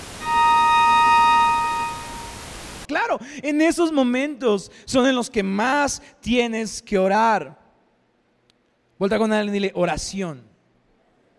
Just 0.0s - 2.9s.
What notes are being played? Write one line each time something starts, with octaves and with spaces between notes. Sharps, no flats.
A#5 D#6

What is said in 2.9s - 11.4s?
Claro, en esos momentos son en los que más tienes que orar. Vuelta con alguien y dile, oración.